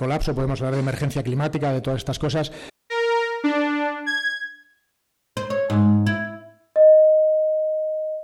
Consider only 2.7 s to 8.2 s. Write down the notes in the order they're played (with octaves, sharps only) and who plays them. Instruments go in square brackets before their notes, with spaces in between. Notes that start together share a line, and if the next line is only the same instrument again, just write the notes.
[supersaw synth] A#4
D4
G#6
[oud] C5
C#5
G#2
E4
[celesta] D#5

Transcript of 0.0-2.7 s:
colapso, podemos hablar de emergencia climática, de todas estas cosas,